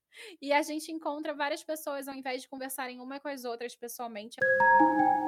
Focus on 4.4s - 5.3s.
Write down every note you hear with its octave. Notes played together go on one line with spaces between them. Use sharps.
C5 G#6
A#5
D#4 G#5
G5